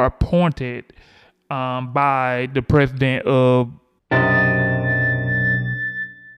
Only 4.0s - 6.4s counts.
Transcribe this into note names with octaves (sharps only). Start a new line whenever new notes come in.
B1 F#2 C3 D4 G4 D#5 A6